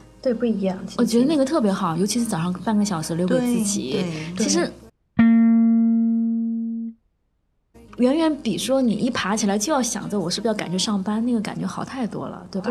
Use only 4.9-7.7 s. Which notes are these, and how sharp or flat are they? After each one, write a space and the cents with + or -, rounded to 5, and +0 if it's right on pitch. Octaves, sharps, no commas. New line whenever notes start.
A#3 -35